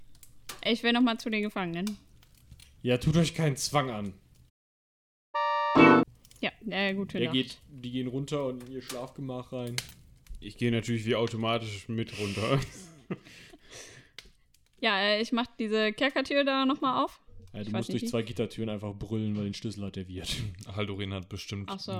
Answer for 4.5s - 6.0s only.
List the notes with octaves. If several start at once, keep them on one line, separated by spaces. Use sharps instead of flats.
D5 A#5
E2 G2 A#2 C4 C#4 E4 F#4 A4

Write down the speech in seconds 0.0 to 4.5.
Ich will noch mal zu den Gefangenen. Ja, tut euch keinen Zwang an.